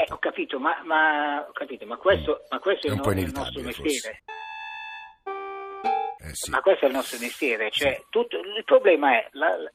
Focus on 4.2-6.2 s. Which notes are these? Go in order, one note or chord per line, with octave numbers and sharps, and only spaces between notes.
A5
G4
A4 A#4 G5 G#5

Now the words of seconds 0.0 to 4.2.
Eh, ho capito, ma, ma, ho capito, ma questo, mm. ma questo è, è, no, il nostro mestiere.